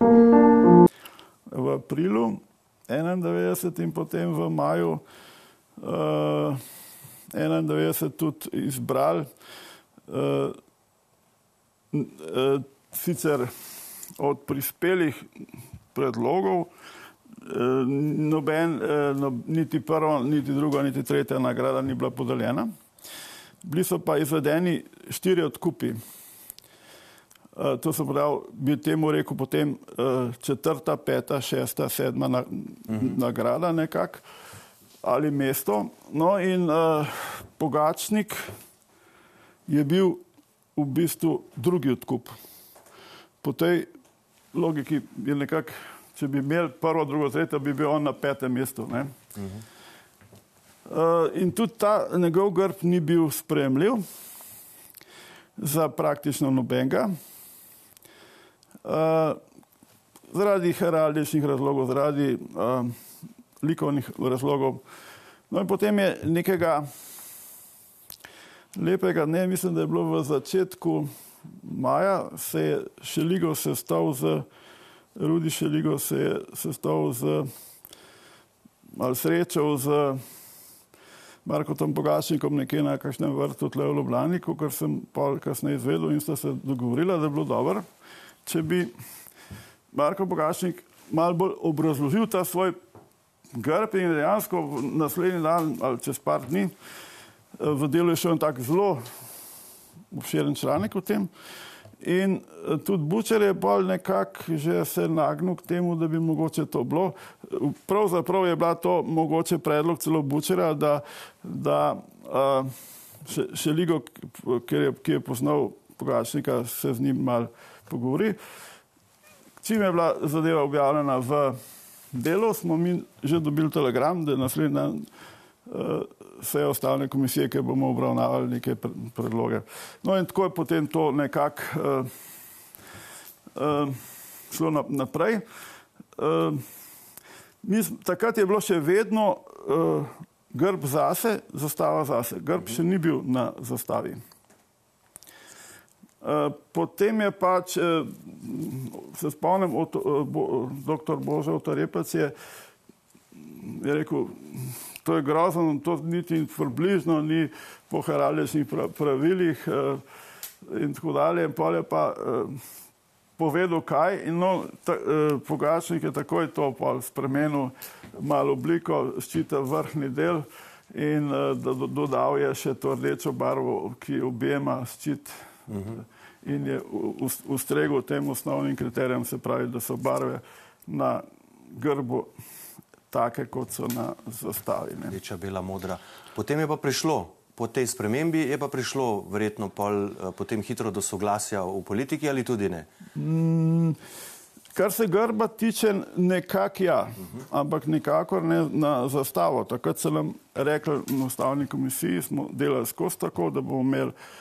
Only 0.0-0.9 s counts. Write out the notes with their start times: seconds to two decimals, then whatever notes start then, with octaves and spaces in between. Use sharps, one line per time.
0.01 A#3
0.32 D4
0.64 F3